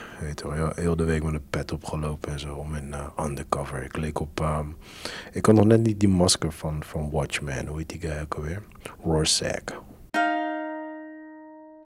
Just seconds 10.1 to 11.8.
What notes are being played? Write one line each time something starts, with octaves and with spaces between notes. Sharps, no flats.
D#4 F5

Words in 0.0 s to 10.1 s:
weet toch, heel, de week met een pet opgelopen en zo, om in uh, undercover. Ik leek op, um, ik had nog net niet die masker van, van Watchmen, hoe heet die guy ook alweer? Rorschach.